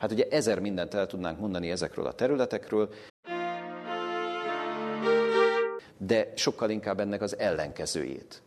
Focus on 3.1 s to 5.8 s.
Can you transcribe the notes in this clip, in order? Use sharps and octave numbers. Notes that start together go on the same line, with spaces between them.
F3 A#3 D#4 F4
F4 A4
D3 A3 D#4
G4 A#4
G4 A#4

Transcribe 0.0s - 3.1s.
Hát ugye ezer mindent el tudnánk mondani ezekről a területekről,